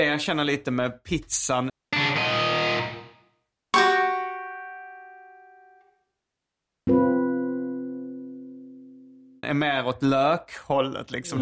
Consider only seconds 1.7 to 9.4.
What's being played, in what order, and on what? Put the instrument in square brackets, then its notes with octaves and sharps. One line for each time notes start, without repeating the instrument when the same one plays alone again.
[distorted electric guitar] C#3 D4
A#2 D#5
[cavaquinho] F#4 G4 C#6
[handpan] C4 F4 B4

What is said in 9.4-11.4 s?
är mer åt lökhållet. Liksom.